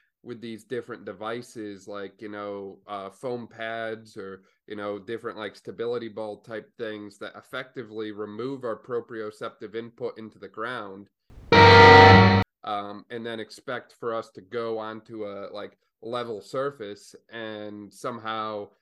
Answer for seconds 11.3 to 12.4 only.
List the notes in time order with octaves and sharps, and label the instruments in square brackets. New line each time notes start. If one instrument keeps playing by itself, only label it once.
[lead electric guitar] G2 A#4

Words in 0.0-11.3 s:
with these different devices like you know uh, foam pads or you know different like stability ball type things that effectively remove our proprioceptive input into the ground